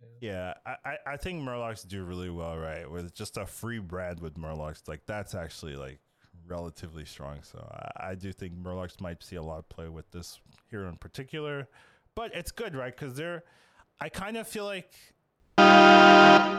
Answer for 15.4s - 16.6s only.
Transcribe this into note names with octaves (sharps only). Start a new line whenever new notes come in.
G3 D#4 F4